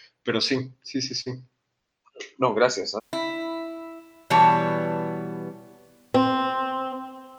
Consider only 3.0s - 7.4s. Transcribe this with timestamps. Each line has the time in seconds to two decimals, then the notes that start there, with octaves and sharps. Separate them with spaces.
3.13 E4
4.30 B2 E3 G3 B3 C#5 A5
6.14 C4